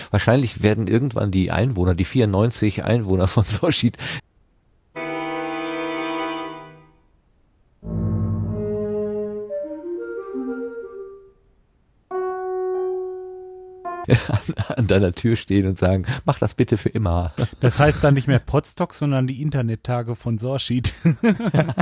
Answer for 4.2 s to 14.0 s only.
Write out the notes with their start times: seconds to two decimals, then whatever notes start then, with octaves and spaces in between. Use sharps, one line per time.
4.95 D#3 B3 E4 G4 B4
7.84 A1 G2
8.50 G#3
9.49 D5
9.63 D#4
9.82 F4
9.97 A#4
10.16 G4
10.34 C4
10.47 A#4
10.62 A#4
10.82 G4
12.11 F#4
12.74 G5
13.85 F4